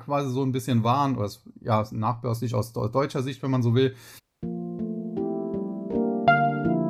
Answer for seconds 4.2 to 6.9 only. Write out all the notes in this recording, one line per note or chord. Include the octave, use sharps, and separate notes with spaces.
F3 A#3 F4
A3
C4 E4 G4
G3
A#3 D4 G4 A#4
D3 F5
F3 A#3 E4